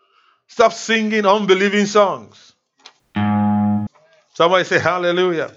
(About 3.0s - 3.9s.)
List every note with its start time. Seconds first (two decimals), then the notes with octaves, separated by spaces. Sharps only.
3.16 G#2